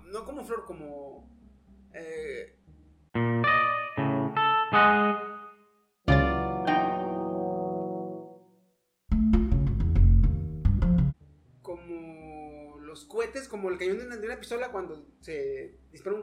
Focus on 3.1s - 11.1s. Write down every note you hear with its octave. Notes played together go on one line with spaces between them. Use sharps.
A#2
D5 D#5
A2 C#3
A4
G#3 G#4 D#5 F#5
C#2 A#2 C#3 E3 F#3 F4 D5 A6
E2 D#4 G5
A3
F4
C#3
G#1
E2
F1
D#2
G2
F3
C#3